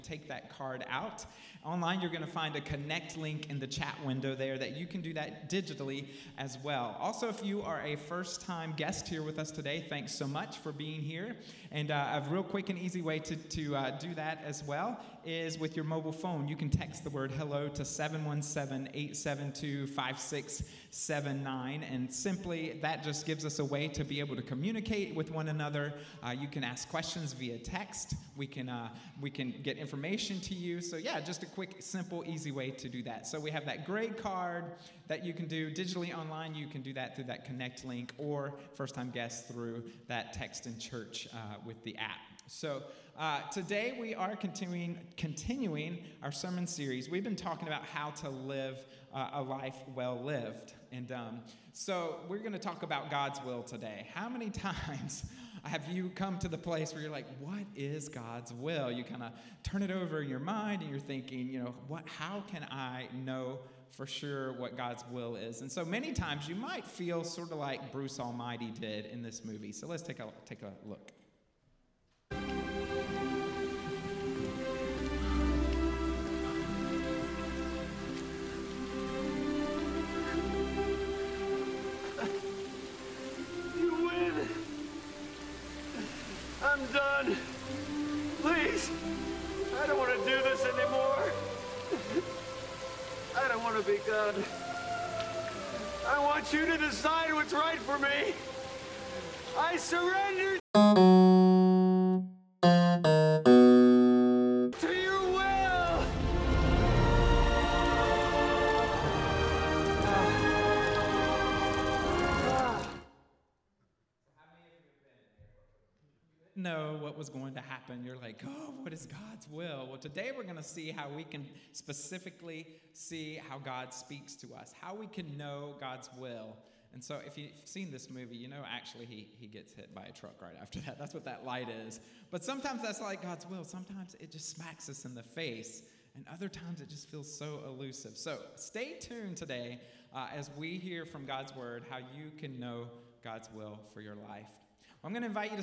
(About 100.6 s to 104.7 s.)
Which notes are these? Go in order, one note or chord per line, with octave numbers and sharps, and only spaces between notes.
G#3
F#3
F3
D#3
B2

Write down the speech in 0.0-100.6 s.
take that card out. Online, you're going to find a connect link in the chat window there that you can do that digitally as well. Also, if you are a first time guest here with us today, thanks so much for being here. And uh, a real quick and easy way to, to uh, do that as well is with your mobile phone. You can text the word hello to 717 872 5679. And simply, that just gives us a way to be able to communicate with one another. Uh, you can ask questions via text. We can, uh, we can get information to you. So, yeah, just a quick, simple, easy way to do that. So, we have that gray card that you can do digitally online. You can do that through that Connect link or first time guests through that text in church uh, with the app. So uh, today we are continuing continuing our sermon series. We've been talking about how to live uh, a life well lived, and um, so we're going to talk about God's will today. How many times have you come to the place where you're like, "What is God's will?" You kind of turn it over in your mind, and you're thinking, you know, what? How can I know? for sure what God's will is. And so many times you might feel sort of like Bruce Almighty did in this movie. So let's take a take a look. I'm done. Please. I don't want to do this anymore. I don't want to be God. I want you to decide what's right for me. I surrender